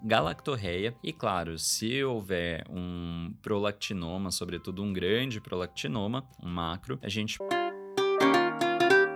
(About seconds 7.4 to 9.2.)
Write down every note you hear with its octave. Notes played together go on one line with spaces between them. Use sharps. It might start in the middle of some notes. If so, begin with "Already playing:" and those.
Already playing: G3
F4
G4
D#3 A#3 C#4 G4
F4
F4
F4
G4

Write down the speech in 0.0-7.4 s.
Galactorreia, e claro, se houver um prolactinoma, sobretudo um grande prolactinoma, um macro, a gente